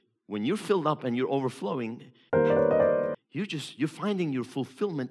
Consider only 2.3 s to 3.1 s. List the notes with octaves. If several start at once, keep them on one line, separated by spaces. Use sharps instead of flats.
D#3 G3 A#3 A#4 C5
D5
B4 C#5
D#5
C5 D5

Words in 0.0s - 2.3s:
when you're filled up and you're overflowing,